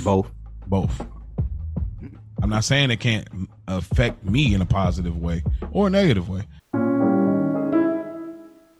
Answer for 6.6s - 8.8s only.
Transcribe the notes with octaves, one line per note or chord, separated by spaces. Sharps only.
A#2 C#4
G3 A#3 E4 G4
D#3
G#3 D#4 G#4
E4